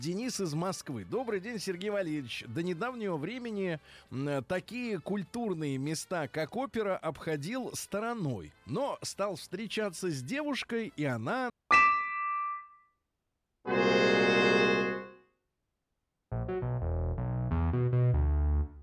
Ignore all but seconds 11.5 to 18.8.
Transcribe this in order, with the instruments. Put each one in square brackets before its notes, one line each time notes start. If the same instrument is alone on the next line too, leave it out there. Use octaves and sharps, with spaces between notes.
[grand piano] D6 B6 E7
[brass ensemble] C2 A#2 G#3 F#4 G#4 C5
[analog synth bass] A#1
F#3
B1
E1
B1
E2
B2
B2
D2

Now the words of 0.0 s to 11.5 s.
Денис из Москвы. Добрый день, Сергей Валерьевич. До недавнего времени такие культурные места, как опера, обходил стороной. Но стал встречаться с девушкой, и она